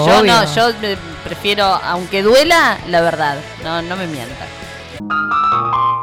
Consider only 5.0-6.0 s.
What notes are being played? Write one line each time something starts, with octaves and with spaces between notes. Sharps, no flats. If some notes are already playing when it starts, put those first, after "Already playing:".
Already playing: G#2
D#6 F6
G#3
D6 E6
E6
A#2 C#6 D#6
D#6
C6 D6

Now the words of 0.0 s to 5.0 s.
Yo obvio. no, yo eh, prefiero, aunque duela, la verdad. No, no me mientan.